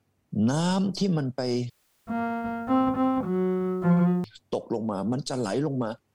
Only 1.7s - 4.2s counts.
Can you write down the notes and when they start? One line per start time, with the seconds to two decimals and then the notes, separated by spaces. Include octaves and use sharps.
2.10 A#3
2.68 C4
2.97 C4
3.25 F#3
3.83 F3